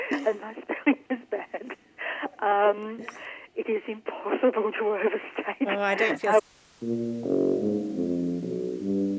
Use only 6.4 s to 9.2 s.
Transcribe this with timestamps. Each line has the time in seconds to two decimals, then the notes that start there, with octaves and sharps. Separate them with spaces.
6.82 A#2
7.23 F#1
7.58 G#2
7.93 F2
8.42 B1
8.80 G2